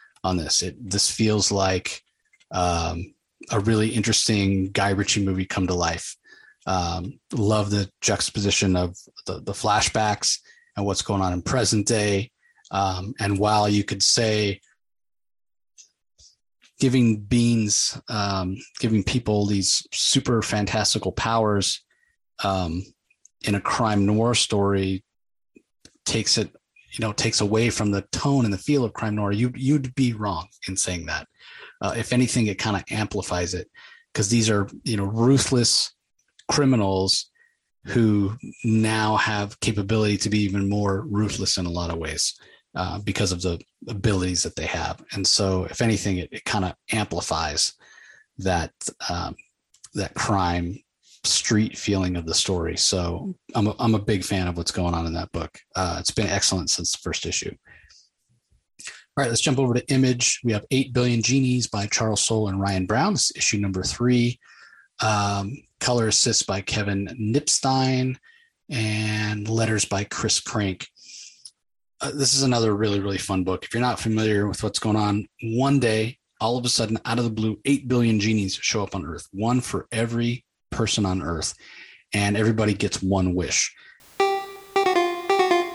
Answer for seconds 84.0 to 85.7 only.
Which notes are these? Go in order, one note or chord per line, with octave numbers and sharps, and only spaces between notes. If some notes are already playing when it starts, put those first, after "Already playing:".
G4
G4
F#4
F4
G4
F#4
F4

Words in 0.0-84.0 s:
on this. It this feels like um, a really interesting Guy Ritchie movie come to life. Um, love the juxtaposition of the, the flashbacks and what's going on in present day. Um, and while you could say giving beings, um, giving people these super fantastical powers um, in a crime noir story takes it, you know, takes away from the tone and the feel of crime noir. You you'd be wrong in saying that. Uh, if anything, it kind of amplifies it because these are you know ruthless criminals who now have capability to be even more ruthless in a lot of ways. Uh, because of the abilities that they have. And so, if anything, it, it kind of amplifies that um, that crime street feeling of the story. So, I'm a, I'm a big fan of what's going on in that book. Uh, it's been excellent since the first issue. All right, let's jump over to Image. We have 8 Billion Genies by Charles Soule and Ryan Browne. This is issue number three. Um, color assist by Kevin Knipstein and letters by Chris Crank uh, this is another really really fun book. If you're not familiar with what's going on, one day all of a sudden out of the blue, eight billion genies show up on Earth, one for every person on Earth, and everybody gets one wish.